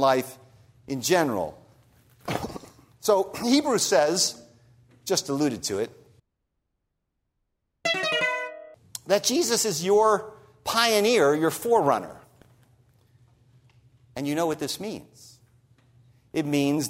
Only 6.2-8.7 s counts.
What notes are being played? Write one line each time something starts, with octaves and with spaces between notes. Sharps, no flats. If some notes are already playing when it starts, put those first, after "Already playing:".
E5
F#4
D#5
A#4
B4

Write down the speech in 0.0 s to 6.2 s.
life in general. So Hebrews says, just alluded to it,